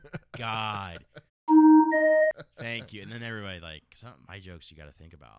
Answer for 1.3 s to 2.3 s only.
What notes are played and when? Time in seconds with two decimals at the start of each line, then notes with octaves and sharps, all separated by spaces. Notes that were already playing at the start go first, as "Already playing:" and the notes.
1.49 D#4
1.92 D#5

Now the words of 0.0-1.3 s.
God,